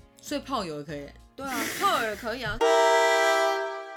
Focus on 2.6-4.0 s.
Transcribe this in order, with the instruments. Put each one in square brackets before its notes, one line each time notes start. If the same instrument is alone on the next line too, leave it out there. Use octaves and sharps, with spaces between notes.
[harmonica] E4 G4 [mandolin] A#4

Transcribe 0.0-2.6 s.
所以炮友也可以。对啊，炮友也可以啊。